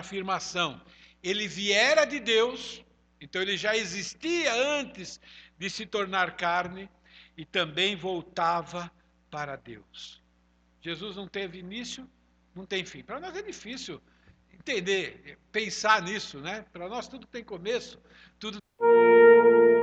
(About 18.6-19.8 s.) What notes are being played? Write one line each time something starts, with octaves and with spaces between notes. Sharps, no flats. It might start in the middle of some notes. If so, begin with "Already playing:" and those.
A#2 F3 A3 A#4
A#4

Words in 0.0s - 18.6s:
afirmação. Ele viera de Deus, então ele já existia antes de se tornar carne e também voltava para Deus. Jesus não teve início, não tem fim. Para nós é difícil entender, pensar nisso, né? Para nós tudo tem começo, tudo